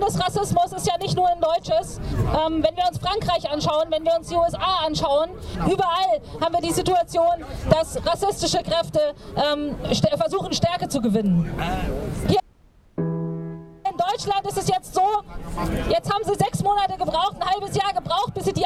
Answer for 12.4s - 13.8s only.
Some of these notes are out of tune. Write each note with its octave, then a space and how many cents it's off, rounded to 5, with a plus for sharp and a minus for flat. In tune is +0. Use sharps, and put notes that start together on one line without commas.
E3 +0 G4 +40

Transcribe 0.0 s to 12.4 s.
des Rassismus ist ja nicht nur ein deutsches. Ähm, wenn wir uns Frankreich anschauen, wenn wir uns die USA anschauen, überall haben wir die Situation, dass rassistische Kräfte ähm, st versuchen, Stärke zu gewinnen. Hier